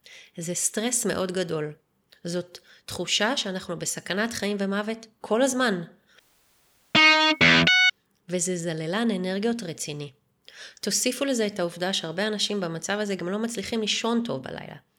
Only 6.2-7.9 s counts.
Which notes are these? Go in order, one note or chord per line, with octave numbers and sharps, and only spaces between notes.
D#4
E2
F#5